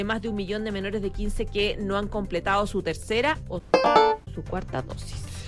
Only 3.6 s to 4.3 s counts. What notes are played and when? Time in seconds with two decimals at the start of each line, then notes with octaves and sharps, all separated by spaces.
3.74 C5
3.84 A#3 D4
3.96 A4